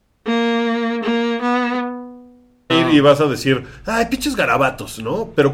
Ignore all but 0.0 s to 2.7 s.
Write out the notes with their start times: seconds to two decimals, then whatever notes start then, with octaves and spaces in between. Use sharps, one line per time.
0.26 A#3
1.03 A#3
1.41 B3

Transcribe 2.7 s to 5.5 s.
a ir no. y vas a decir, ay, pinches garabatos, ¿no? Pero